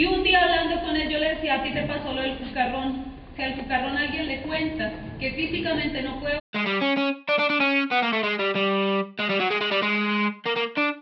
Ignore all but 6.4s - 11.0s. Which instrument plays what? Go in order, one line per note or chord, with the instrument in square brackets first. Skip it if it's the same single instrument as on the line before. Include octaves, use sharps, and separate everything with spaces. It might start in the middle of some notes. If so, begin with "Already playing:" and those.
[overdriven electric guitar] G#3
G3
C#4
C#4
D4
D4
D4
C#4
B3
A#3
A3
G#3
G3
G3
G#3
G3
F#3
G#3
G#3
G3
G#3
A#3
A#3
D4